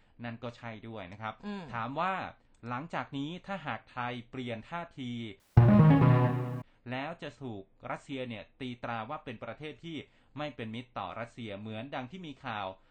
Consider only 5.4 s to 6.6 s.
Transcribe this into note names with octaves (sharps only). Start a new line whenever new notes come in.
A#2
G#3
D#3
C#4
B2